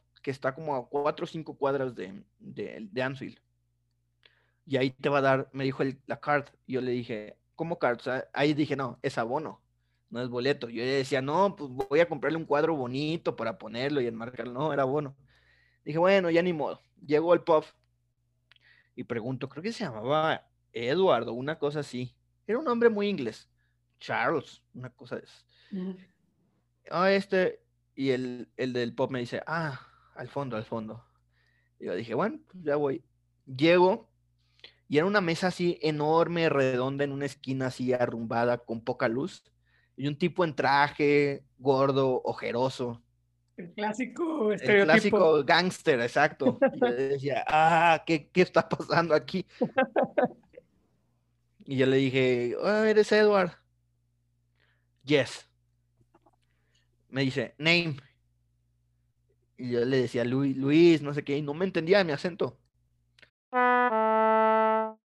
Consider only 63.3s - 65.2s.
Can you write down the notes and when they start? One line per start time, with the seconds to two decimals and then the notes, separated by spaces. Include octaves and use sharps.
63.54 B3
63.90 A3